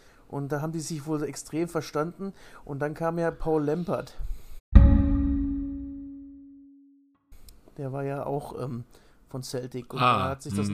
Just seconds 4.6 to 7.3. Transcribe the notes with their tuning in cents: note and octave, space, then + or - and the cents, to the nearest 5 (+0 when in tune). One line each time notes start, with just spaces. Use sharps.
C#4 +5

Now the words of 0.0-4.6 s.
Und da haben die sich wohl extrem verstanden. Und dann kam ja Paul Lempert.